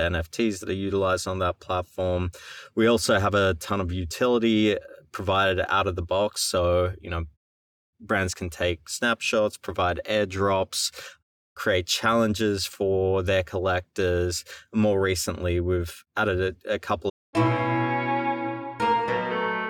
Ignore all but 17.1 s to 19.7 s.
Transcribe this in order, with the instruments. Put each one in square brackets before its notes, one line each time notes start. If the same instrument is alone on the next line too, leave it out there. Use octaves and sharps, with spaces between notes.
[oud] B2 E4 [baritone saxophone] C#4
[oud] A#3 A#4
[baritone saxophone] B2 [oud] F#3
[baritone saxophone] A3